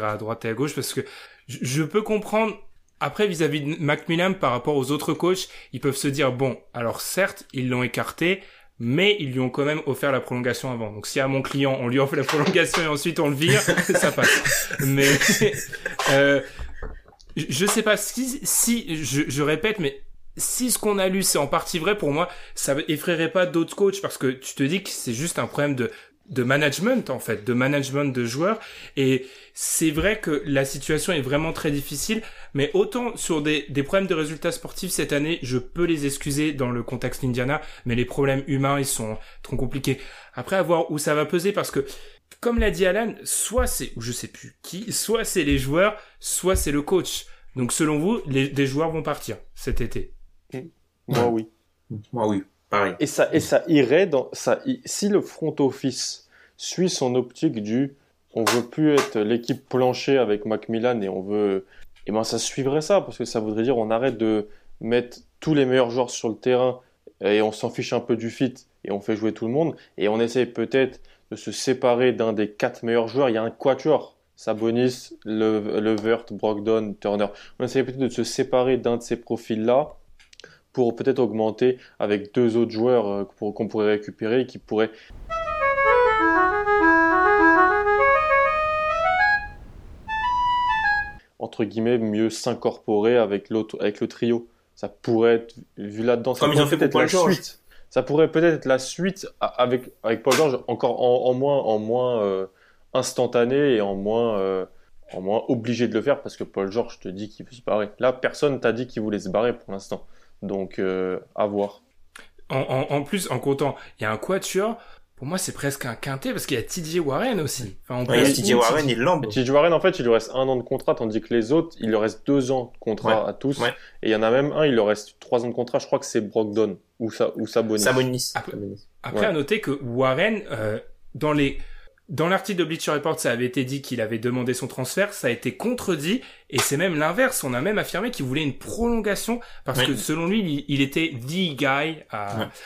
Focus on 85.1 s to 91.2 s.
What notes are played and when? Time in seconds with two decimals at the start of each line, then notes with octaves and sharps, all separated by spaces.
85.31 E5
85.41 E5
85.46 D#5
85.61 C#5
85.76 C#5
85.85 A4
85.90 B4
86.05 A4
86.20 E4
86.35 F#4
86.51 G#4
86.65 G#4
86.81 E4
87.11 F#4
87.25 G#4
87.39 E4
87.55 F#4
87.69 G#4
87.85 G#4
87.99 C#5
88.14 D#5
88.30 C#5
88.45 D#5
88.89 E5
89.04 F#5
89.19 G#5
90.08 A5
90.23 B5
90.69 A5
90.83 G#5